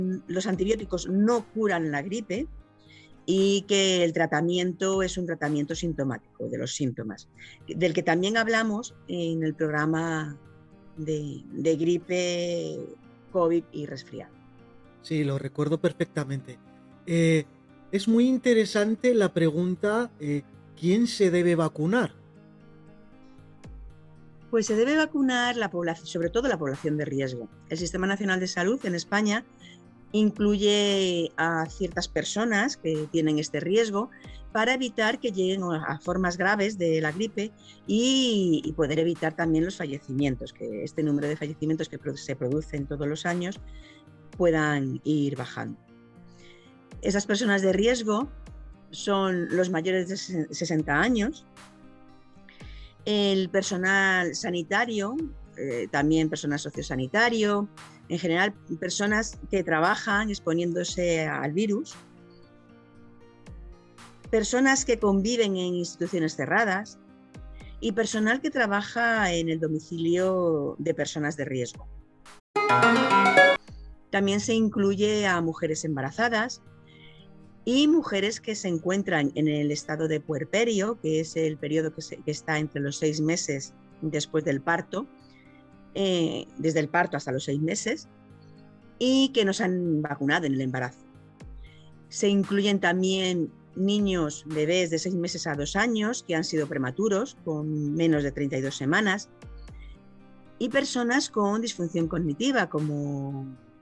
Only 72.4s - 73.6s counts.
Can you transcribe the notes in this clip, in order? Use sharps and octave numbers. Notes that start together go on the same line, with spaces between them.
G#4
B2
A#3
C4
G3
F#5
C#5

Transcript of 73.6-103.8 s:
También se incluye a mujeres embarazadas y mujeres que se encuentran en el estado de puerperio, que es el periodo que, está entre los seis meses después del parto, eh, desde el parto hasta los seis meses, y que no se han vacunado en el embarazo. Se incluyen también niños, bebés de 6 meses a 2 años que han sido prematuros, con menos de 32 semanas, y personas con disfunción cognitiva, como